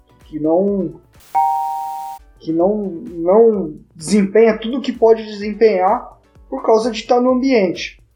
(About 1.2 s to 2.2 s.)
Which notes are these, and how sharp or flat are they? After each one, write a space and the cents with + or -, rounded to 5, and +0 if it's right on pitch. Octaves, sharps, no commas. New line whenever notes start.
G5 +0 A#5 +0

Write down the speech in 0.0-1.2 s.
que não